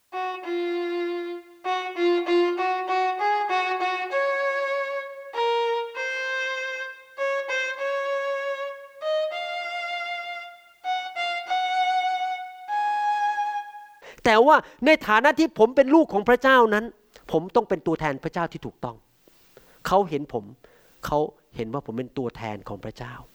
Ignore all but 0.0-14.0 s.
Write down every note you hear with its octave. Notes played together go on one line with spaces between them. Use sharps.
F#4
F4
F#4
F4
F4
F#4
F#4
G#4
F#4
F#4
C#5
A#4
C5
C#5
C5
C#5
D#5
F5
F#5
F5
F#5
G#5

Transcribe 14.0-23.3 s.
แต่ว่าในฐานะที่ผมเป็นลูกของพระเจ้านั้นผมต้องเป็นตัวแทนพระเจ้าที่ถูกต้องเขาเห็นผมเขาเห็นว่าผมเป็นตัวแทนของพระเจ้า